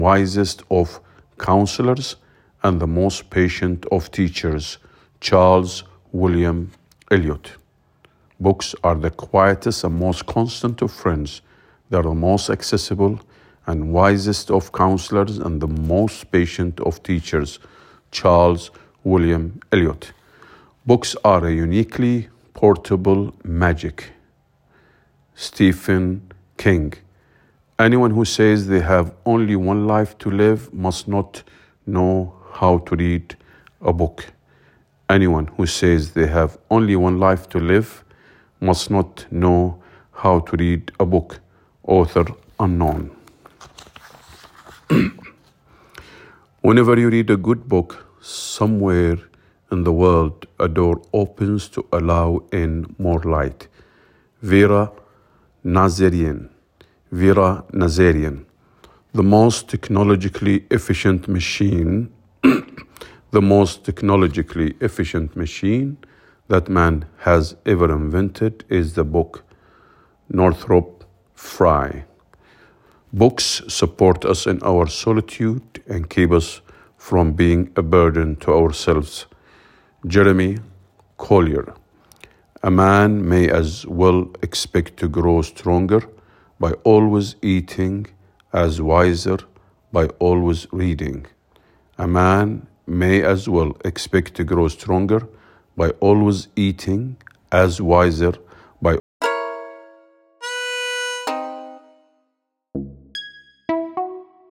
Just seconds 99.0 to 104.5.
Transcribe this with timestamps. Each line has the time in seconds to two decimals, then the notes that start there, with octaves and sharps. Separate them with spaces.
99.22 E4 A#4 C#5
100.43 B4
101.27 C4 D#4
102.75 C#2
103.15 G#6
103.69 E4
103.97 F#4